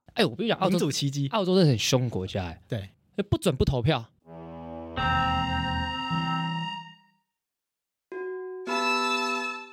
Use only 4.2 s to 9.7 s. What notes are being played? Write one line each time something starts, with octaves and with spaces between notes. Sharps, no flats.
E2
E1 D#2 C4 A#5
E3 G3
F#4
B3 G4 A5 B5 E6